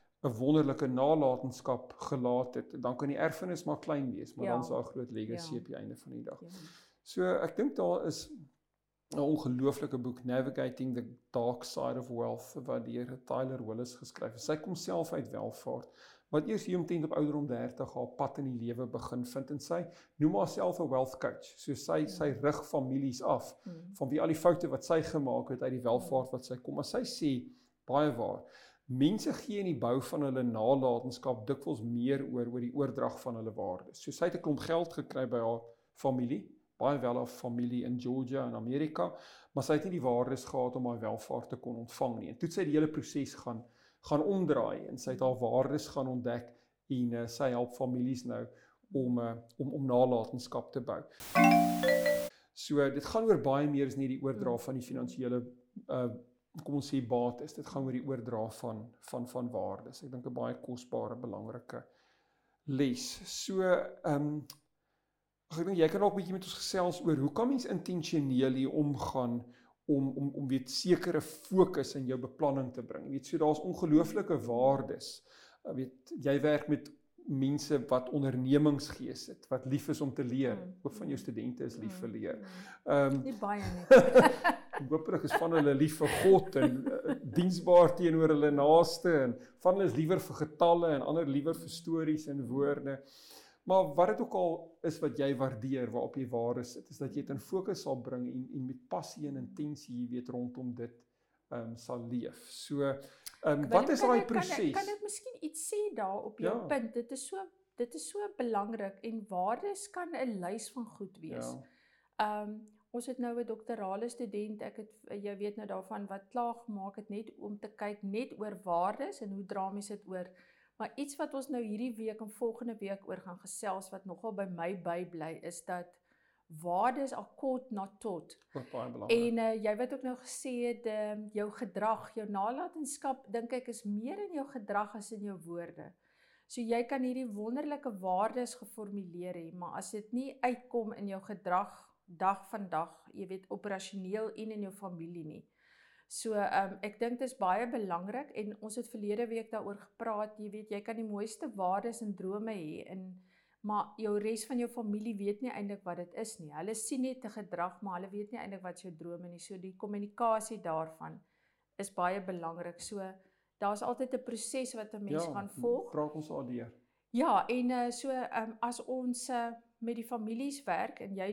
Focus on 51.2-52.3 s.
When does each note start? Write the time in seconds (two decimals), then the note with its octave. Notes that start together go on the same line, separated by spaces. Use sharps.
51.35 F3 A#3 D4 F5
51.44 G5
51.51 F5
51.83 C5
51.88 D5
52.06 D5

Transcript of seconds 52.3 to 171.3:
So dit gaan oor baie meer as net die oordra van die finansiële uh kom ons sê bates. Dit gaan oor die oordra van van van waardes. Ek dink 'n baie kosbare belangrike les. So ehm um, Ag ek dink jy kan ook 'n bietjie met ons gesels oor hoe kan mens intentioneel hier omgaan om om om weet sekere fokus in jou beplanning te bring. Jy weet so daar's ongelooflike waardes. Jy weet jy werk met mense wat ondernemingsgees het, wat lief is om te leer. Mm. Ook van jou studente is lief vir leer. Mm. Ehm um, nie baie nie. Hooplik is van hulle lief vir God en uh, diensbaar teenoor hulle naaste en van hulle is liewer vir getalle en ander liewer vir stories en woorde. Maar wat dit ook al is wat jy waardeer waarop jy ware sit, is dat jy dit in fokus sal bring en en met passie en intensie, jy weet rondom dit ehm um, sal leef. So ehm um, wat is daai proses? Kan ek miskien iets sê daar op jou ja. punt? Dit is so dit is so belangrik en waardes kan 'n lys van goed wees. Ja. Ehm um, ons het nou 'n doktorale student, ek het jy weet nou daarvan wat klaag maak het net om te kyk net oor waardes en hoe dra mens dit oor Maar iets wat ons nou hierdie week en volgende week oor gaan gesels wat nogal by my bybly is dat waardes al kort na tot. Wat baie belangrik. En uh, jy het ook nou gesê uh, ehm, jou gedrag, jou nalatenskap dink ek is meer in jou gedrag as in jou woorde. So jy kan hierdie wonderlike waardes geformuleer hê, maar as dit nie uitkom in jou gedrag dag van dag, jy weet operasioneel en in jou familie nie, So ehm um, ek dink dit is baie belangrik en ons het verlede week daaroor gepraat, jy weet jy kan die mooiste waardes en drome hê en maar jou res van jou familie weet nie eintlik wat dit is nie. Hulle sien net 'n gedrag, maar hulle weet nie eintlik wat jou drome nie. So die kommunikasie daarvan is baie belangrik. So daar's altyd 'n proses wat 'n mens ja, gaan volg. Praat ons daardeur. Ja, en uh, so ehm um, as ons uh, met die families werk en jy